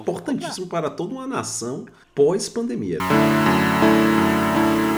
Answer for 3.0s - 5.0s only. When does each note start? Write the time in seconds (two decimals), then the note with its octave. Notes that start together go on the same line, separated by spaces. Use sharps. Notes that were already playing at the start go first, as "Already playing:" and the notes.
Already playing: F#2
3.10 D3 A3 E4
3.46 F#2
3.82 D3 A3 E4
4.18 F#2
4.54 D3 A3 E4